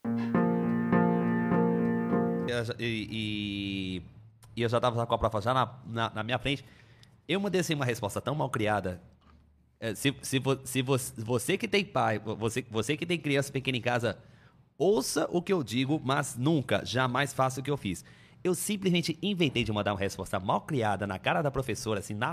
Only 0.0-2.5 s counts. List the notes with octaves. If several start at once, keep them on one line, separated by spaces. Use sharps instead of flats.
A#2
F3 A#3
A#2
F3 A#3
A#2
F3 A#3
A#2
F3 A#3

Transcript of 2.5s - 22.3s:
e, e eu já tava com a prova já na, na, na minha frente, eu mandei assim uma resposta tão mal criada é, se, se, se você, você que tem pai, você, você que tem criança pequena em casa, ouça o que eu digo, mas nunca, jamais faça o que eu fiz. Eu simplesmente inventei de mandar uma resposta mal criada na cara da professora, assim, na